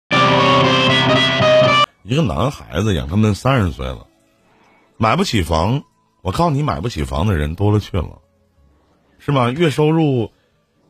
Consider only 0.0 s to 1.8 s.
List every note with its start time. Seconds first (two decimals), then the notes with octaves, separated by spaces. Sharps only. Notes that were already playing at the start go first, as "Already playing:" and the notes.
0.12 E2 C3 G3 D5
0.39 C#5
0.64 C5
0.90 E5
1.09 D#5
1.15 E5
1.42 D#5
1.63 D#5
1.68 D5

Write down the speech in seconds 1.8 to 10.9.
一个男孩子养他们三十岁了，买不起房？我告诉你，买不起房的人多了去了，是吧？月收入，